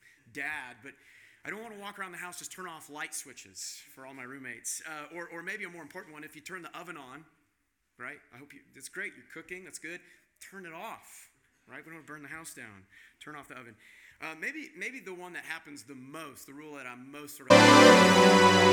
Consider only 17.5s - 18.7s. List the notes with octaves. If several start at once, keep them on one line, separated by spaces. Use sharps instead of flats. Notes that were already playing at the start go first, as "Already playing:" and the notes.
Already playing: A2 F#3 C4 D4 B4 C5 D5 B5
G2 F#3